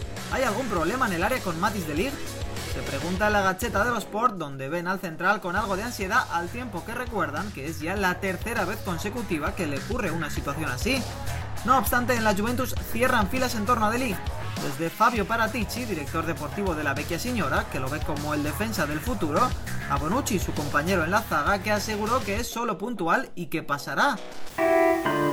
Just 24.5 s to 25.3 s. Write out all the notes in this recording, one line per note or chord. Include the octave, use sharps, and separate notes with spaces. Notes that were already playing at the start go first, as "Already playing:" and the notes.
E4 F#4 G4
D3 G#3 F4 B5 G6